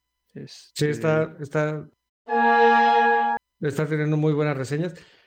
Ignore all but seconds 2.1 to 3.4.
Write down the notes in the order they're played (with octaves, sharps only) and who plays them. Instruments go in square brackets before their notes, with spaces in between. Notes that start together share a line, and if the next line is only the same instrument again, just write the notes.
[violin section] A#3 [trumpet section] G#5